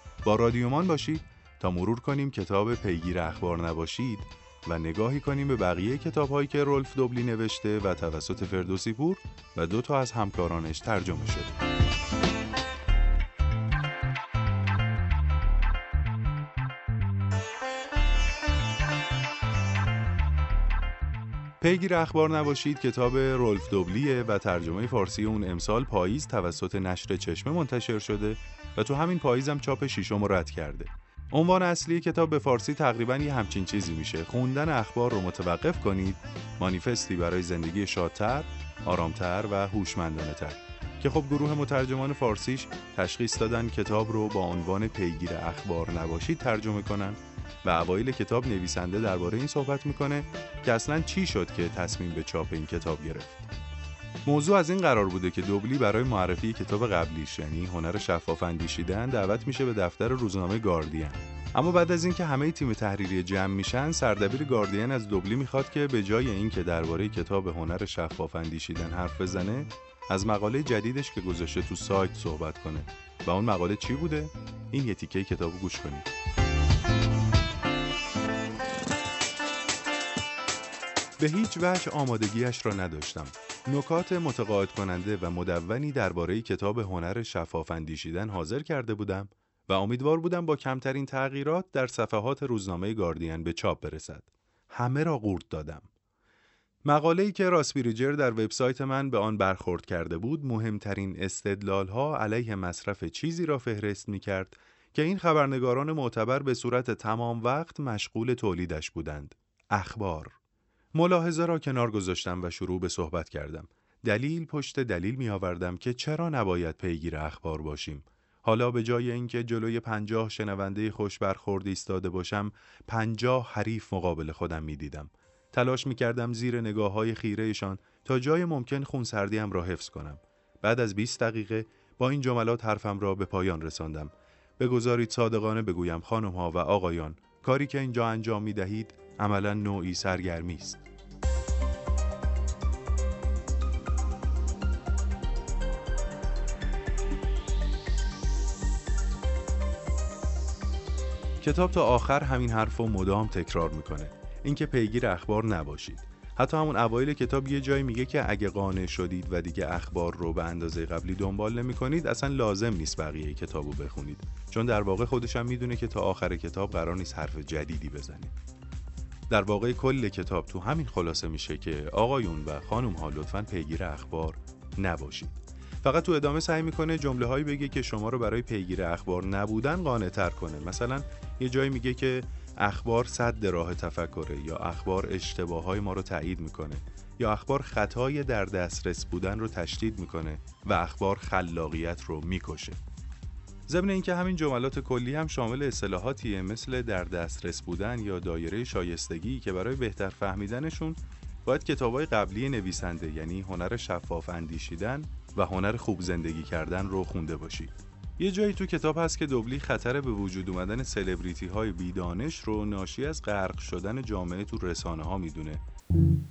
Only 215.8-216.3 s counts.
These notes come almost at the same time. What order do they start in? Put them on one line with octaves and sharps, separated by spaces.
F2 E3 C#3